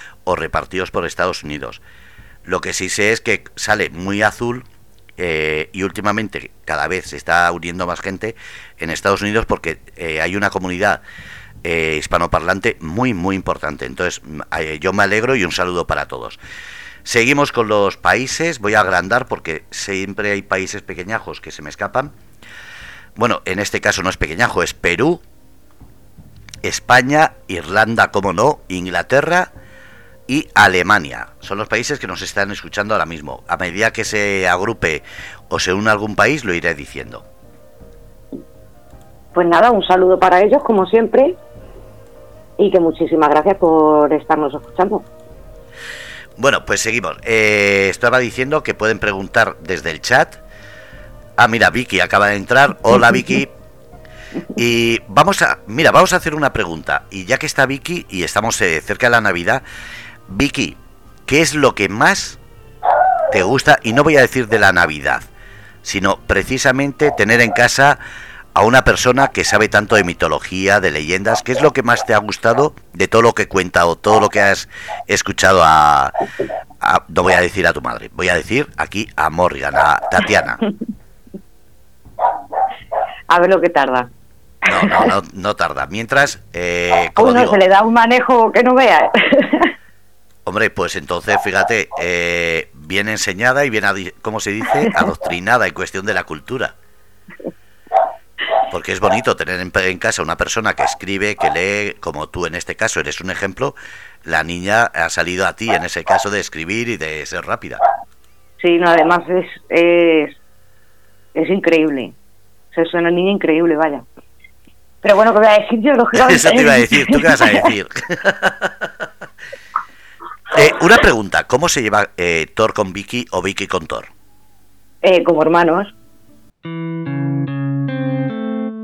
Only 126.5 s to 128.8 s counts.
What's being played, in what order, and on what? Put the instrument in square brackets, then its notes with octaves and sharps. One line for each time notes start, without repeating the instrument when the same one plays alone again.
[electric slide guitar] E3
C#3
C#3
C4
A3